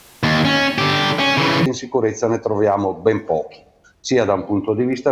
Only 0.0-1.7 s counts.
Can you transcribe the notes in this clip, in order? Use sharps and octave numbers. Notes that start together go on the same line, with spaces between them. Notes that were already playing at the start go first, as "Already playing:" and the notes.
D#2
C#4
D3 G4
C#4
C#3 E3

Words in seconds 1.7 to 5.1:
in sicurezza ne troviamo ben pochi, sia da un punto di vista